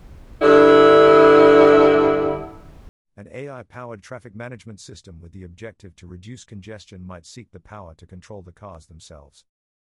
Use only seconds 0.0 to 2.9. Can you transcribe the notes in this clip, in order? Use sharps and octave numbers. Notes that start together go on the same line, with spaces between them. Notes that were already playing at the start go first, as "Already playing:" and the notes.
G2 D3 E4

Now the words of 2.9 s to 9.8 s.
An AI powered traffic management system with the objective to reduce congestion might seek the power to control the cars themselves.